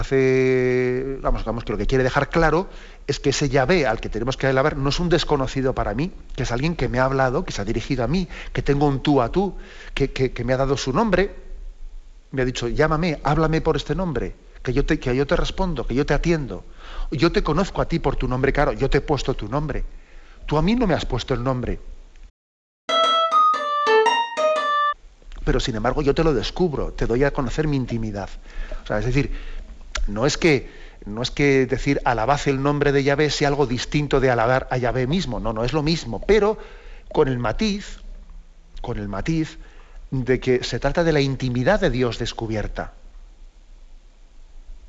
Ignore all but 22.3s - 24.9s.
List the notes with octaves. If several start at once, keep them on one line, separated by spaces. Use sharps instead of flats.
E5
E5
D#6
D5
A4
A#5
D#5
D5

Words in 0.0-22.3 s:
hace, vamos, que lo que quiere dejar claro es que ese Yahvé al que tenemos que alabar no es un desconocido para mí, que es alguien que me ha hablado, que se ha dirigido a mí, que tengo un tú a tú, que, que me ha dado su nombre, me ha dicho, llámame, háblame por este nombre que yo, te, que yo te respondo, que yo te atiendo. Yo te conozco a ti por tu nombre, claro, yo te he puesto tu nombre. Tú a mí no me has puesto el nombre,